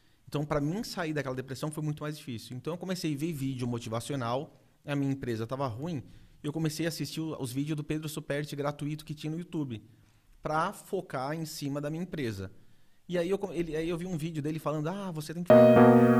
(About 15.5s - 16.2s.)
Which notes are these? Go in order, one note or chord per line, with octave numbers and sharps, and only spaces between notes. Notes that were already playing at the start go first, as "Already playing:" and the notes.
Already playing: B2 A#3 D#5
B2 A#3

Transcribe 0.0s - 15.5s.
Então, para mim sair daquela depressão foi muito mais difícil. Então, eu comecei a ver vídeo motivacional. A minha empresa estava ruim. E eu comecei a assistir os vídeos do Pedro Superti gratuito que tinha no YouTube. Para focar em cima da minha empresa. E aí eu, ele, aí eu vi um vídeo dele falando: ah, você tem que